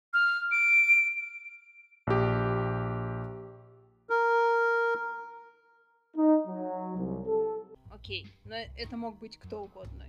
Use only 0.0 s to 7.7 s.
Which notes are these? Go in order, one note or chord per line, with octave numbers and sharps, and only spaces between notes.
F6
D7
A#1 G4
A#4
D#4
F#3
C2
A4